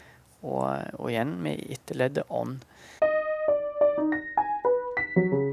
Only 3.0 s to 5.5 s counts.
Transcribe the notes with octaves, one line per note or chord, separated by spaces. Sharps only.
D#5
D5
D5
D#4
A#6
G#5
B4
B6
F#3
C#3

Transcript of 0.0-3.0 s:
Og, og igjen med etterleddet ånd.